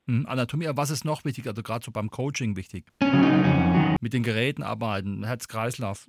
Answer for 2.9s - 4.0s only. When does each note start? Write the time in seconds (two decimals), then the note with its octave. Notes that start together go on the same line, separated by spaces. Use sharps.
3.02 C#4
3.13 C#3 F#3
3.23 D#4
3.44 F2 C#4
3.74 D#3 F#3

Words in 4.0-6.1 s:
Mit den Geräten arbeiten, Herz-Kreislauf.